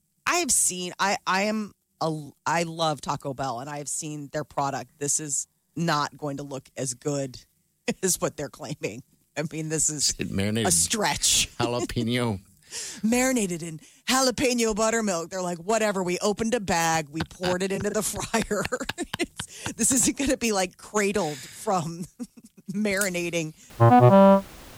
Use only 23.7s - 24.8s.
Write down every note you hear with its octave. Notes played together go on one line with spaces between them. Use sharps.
A#2
B3
B2
G3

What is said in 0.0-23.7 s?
I have seen. I I am a. I love Taco Bell, and I have seen their product. This is not going to look as good as what they're claiming. I mean, this is It marinated a stretch. jalapeno. marinated in jalapeno buttermilk. They're like, whatever. We opened a bag, we poured it into the fryer. This isn't going to be like cradled from marinating